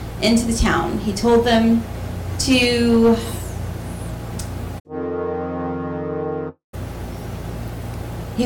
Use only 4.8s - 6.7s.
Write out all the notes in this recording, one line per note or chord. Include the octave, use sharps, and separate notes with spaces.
F2 D#3